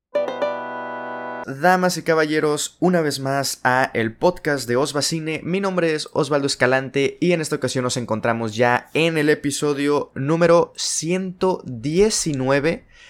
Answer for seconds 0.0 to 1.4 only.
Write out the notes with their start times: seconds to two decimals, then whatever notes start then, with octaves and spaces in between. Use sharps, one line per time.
0.15 B2 G3 B3 E4 B4 D5
0.28 C5
0.42 D5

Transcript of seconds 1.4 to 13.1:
damas y caballeros, una vez más a el podcast de Osvacine. Mi nombre es Osvaldo Escalante y en esta ocasión nos encontramos ya en el episodio número 119